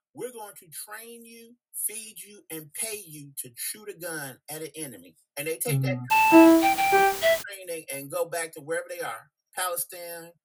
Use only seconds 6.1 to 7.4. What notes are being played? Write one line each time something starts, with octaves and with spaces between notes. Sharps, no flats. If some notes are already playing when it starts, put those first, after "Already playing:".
Already playing: A5
E4
G5
G5
G4
E5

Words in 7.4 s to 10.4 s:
training and go back to wherever they are, Palestine,